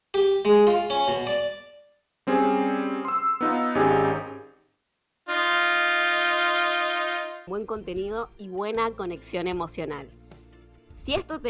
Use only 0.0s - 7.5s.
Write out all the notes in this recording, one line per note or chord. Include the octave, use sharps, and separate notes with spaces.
G4
G#3
F4
C#4
B2
D5
G3 C4 C#4 G#4
C6 E6
B3 D#4 F4
G#1 C#4 D#4 G4 G#4
D#4 F4